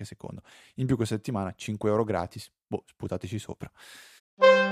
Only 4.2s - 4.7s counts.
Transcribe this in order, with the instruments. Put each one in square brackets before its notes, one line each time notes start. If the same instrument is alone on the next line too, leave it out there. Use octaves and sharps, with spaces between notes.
[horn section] G3 C5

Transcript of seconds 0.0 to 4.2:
secondo. In più questa settimana 5 euro gratis, boh, sputateci sopra.